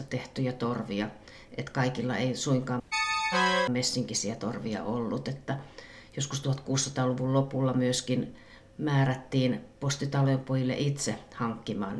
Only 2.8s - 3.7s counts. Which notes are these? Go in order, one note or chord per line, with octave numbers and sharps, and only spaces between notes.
A5 D#6 C#7
F#3 C5 B5 G#6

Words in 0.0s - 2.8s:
tehtyjä torvia, että kaikilla ei suinkaan